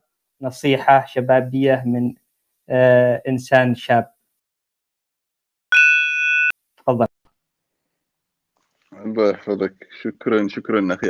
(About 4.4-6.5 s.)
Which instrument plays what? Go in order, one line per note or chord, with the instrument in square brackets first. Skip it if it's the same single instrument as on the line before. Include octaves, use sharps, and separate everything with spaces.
[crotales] F#6 D#7 E7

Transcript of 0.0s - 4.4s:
نصيحة شبابية من آه، إنسان شاب.